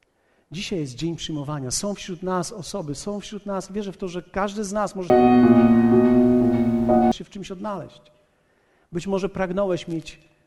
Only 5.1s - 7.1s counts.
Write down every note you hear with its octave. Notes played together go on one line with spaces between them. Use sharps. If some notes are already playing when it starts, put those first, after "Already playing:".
Already playing: B2 D#5 F#5
A#2
B2
A#2
A#2 D#5 F#5